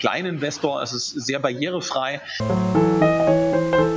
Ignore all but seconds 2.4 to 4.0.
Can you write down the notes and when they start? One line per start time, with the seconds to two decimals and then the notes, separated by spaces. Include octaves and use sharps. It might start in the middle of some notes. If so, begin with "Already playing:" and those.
Already playing: A2 C5
2.50 F#3
2.75 E3 A4
3.01 E3 D#5
3.20 D#5
3.27 E3 C#5
3.52 E3 C5
3.73 C5
3.78 E3 A4